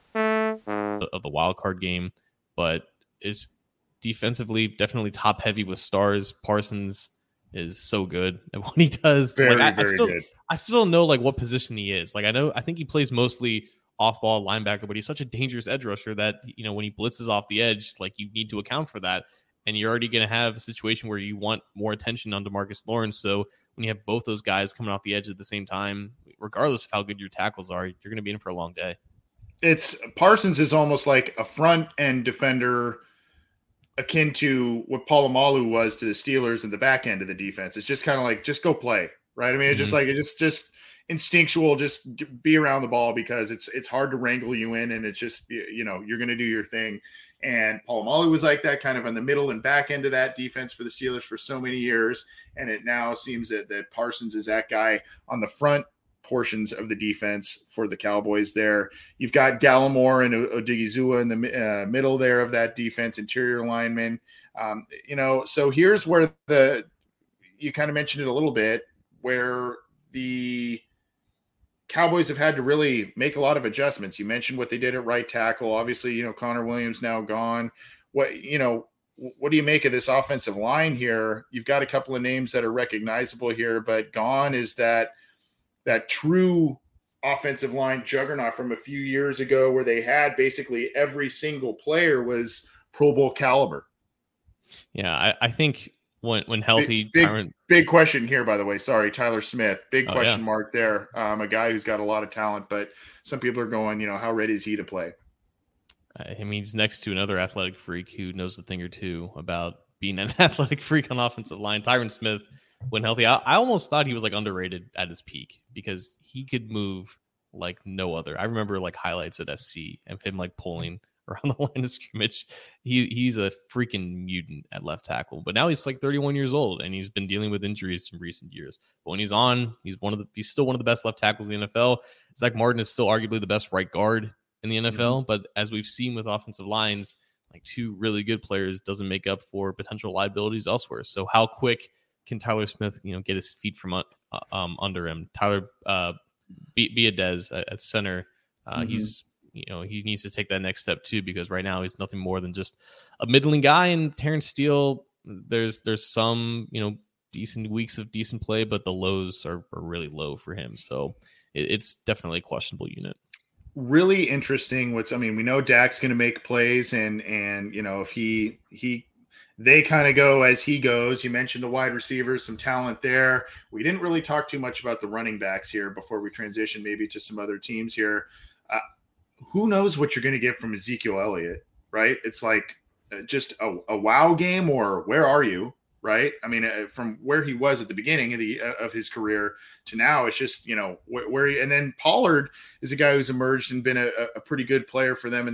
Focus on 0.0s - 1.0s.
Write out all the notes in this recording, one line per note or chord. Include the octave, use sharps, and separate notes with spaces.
A3
G#2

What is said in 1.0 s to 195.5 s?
of the wild card game but is defensively definitely top heavy with stars. Parsons is so good at what he does. Very, like, I, I still, good. I still don't know like what position he is. Like I know, I think he plays mostly off ball linebacker, but he's such a dangerous edge rusher that you know when he blitzes off the edge, like you need to account for that. And you're already going to have a situation where you want more attention on Demarcus Lawrence. So when you have both those guys coming off the edge at the same time, regardless of how good your tackles are, you're going to be in for a long day it's Parsons is almost like a front end defender akin to what Polamalu was to the Steelers in the back end of the defense. It's just kind of like just go play, right? I mean, it's mm-hmm. just like it's just just instinctual, just be around the ball because it's it's hard to wrangle you in, and it's just you know you're going to do your thing. And Polamalu was like that, kind of in the middle and back end of that defense for the Steelers for so many years, and it now seems that that Parsons is that guy on the front portions of the defense for the Cowboys there. You've got Gallimore and Odighizuwa in the uh, middle there of that defense, interior lineman. Um, you know, so here's where the you kind of mentioned it a little bit, where the Cowboys have had to really make a lot of adjustments. You mentioned what they did at right tackle. Obviously, you know, Connor Williams now gone. What, you know, what do you make of this offensive line here? You've got a couple of names that are recognizable here, but gone is that that true offensive line juggernaut from a few years ago where they had basically every single player was Pro Bowl caliber. Yeah, I, I think when when healthy, big, big, big, question here, by the way. Sorry, Tyler Smith. Big Oh, question yeah. mark there. Um, a guy who's got a lot of talent, but some people are going, you know, how ready is he to play? I mean, he's next to another athletic freak who knows a thing or two about being an athletic freak on offensive line. Tyron Smith, when healthy, I, I almost thought he was like underrated at his peak because he could move like no other. I remember like highlights at SC and him like pulling around the line of scrimmage. He he's a freaking mutant at left tackle. But now he's like 31 years old and he's been dealing with injuries in recent years. But when he's on, he's one of the he's still one of the best left tackles in the NFL. Zack Martin is still arguably the best right guard in the NFL. Mm-hmm. But as we've seen with offensive lines, like two really good players doesn't make up for potential liabilities elsewhere. So how quick can Tyler Smith, you know, get his feet from uh, um, under him? Tyler uh, be Biadasz at, at center, uh, Mhm. he's you know he needs to take that next step too because right now he's nothing more than just a middling guy. And Terence Steele, there's there's some you know decent weeks of decent play, but the lows are, are really low for him. So it, it's definitely a questionable unit. really interesting what's i mean we know dak's going to make plays and and you know if he he they kind of go as he goes. You mentioned the wide receivers some talent there. We didn't really talk too much about the running backs here before we transition maybe to some other teams here. Uh, who knows what you're going to get from ezekiel elliott right? It's like uh, just a, a wow game or where are you right? I mean uh, from where he was at the beginning of the uh, of his career to now it's just you know where, where he, and then pollard is a guy who's emerged and been a, a pretty good player for them in